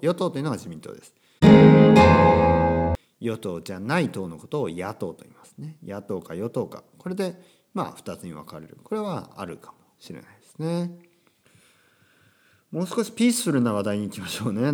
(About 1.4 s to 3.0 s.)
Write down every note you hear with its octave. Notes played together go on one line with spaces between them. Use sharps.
D#3 G#3 A3 C4
E2 G#2 E3 C5 G#5